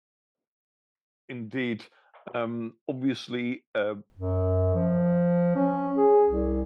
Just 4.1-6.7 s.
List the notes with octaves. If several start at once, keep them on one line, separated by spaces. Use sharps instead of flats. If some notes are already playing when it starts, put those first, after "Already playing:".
F#2
F3
C#4
G#4
C2